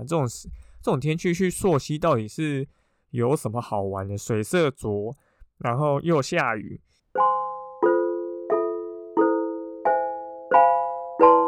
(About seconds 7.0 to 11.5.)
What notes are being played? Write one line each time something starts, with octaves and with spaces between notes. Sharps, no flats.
C5 G#5 C6
F4 A4 C5
F4 A4 E5
E4 A4 C5
C5 E5 G#5
C5 F5 G#5 B5
E4 B4 D5 A5 C6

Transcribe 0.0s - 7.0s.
这种这种天气去溯溪到底是有什么好玩的？水色浊，然后又下雨。